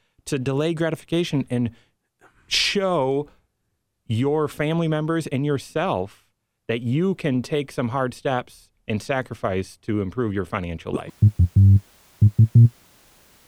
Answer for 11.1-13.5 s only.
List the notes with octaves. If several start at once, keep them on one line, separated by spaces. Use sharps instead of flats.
G#2
F2
G2
G#2
A2
A#2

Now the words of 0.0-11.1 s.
to delay gratification and show your family members and yourself that you can take some hard steps and sacrifice to improve your financial life.